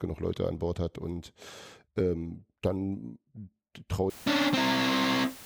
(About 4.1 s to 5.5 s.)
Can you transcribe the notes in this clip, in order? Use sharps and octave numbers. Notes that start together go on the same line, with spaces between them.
C#4 D4
C4 E4